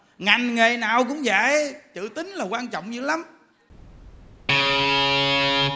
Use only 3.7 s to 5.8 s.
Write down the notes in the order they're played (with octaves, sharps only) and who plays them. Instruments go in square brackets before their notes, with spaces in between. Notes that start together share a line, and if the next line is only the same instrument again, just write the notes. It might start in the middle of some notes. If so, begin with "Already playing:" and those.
[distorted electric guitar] C#3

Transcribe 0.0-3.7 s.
ngành nghề nào cũng vậy, chữ tính là quan trọng dữ lắm.